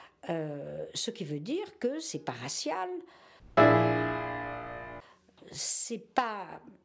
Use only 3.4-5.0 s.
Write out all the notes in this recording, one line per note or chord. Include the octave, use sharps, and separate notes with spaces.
A#1 D4 E4 G#4 E5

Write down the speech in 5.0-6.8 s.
c'est pas